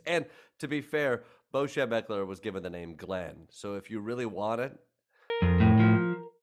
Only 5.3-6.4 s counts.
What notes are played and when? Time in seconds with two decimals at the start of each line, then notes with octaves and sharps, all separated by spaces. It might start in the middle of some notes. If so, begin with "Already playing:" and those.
Already playing: A#4
5.42 F2
5.60 A2
5.79 F3